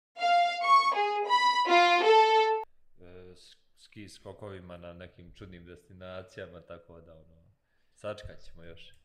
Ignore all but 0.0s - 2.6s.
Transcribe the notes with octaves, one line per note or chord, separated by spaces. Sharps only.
F5
C#6
G#4
B5
F4
A4